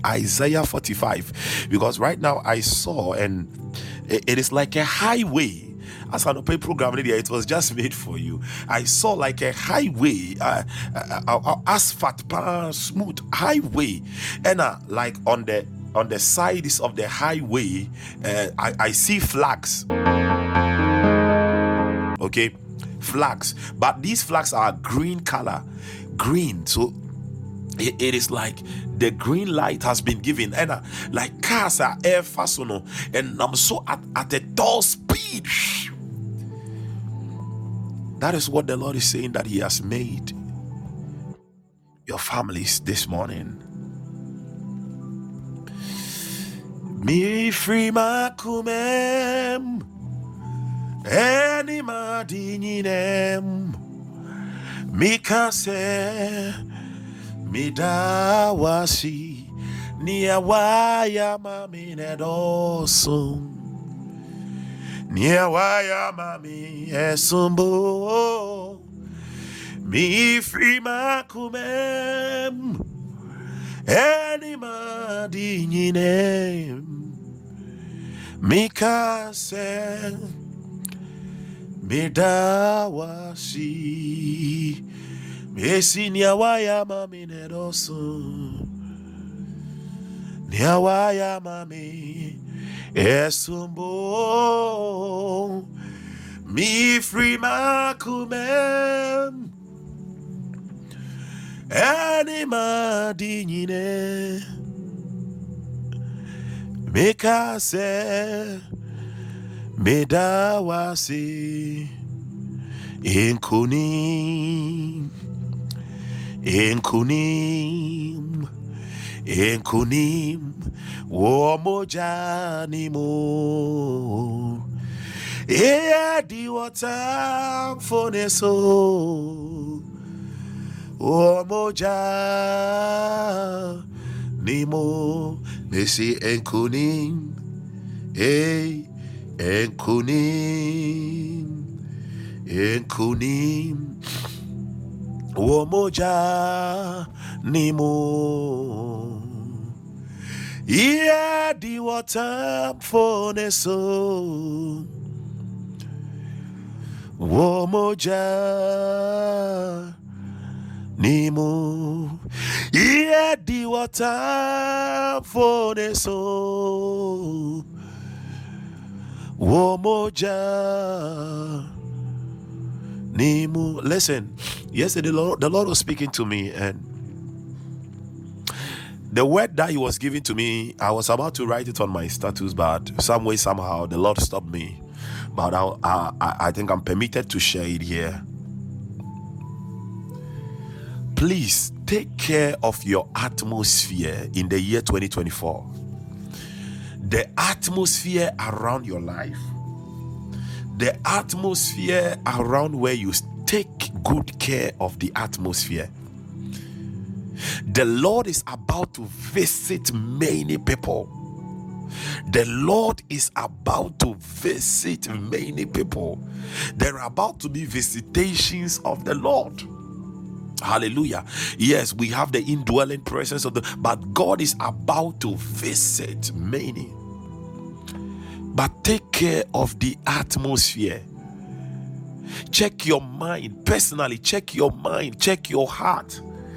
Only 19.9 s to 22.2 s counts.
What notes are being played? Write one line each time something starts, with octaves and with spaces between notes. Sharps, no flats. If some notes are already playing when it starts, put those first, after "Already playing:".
Already playing: F2 D#3 A#3
F2
F2
F2
D#3
G#3
D#4
D#3
F2